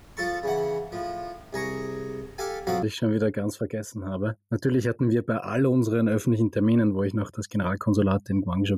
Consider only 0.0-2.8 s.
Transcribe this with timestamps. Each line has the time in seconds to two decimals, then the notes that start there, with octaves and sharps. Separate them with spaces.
0.17 F3 F4 A4 A5 C#6
0.43 C#3 E3 F#5
0.92 A2 F3
1.53 C2 G#4 A#5 C#6
2.38 G4 A4 F5 G5 G#5
2.67 B1 F3 F#3 C4 F#4 F5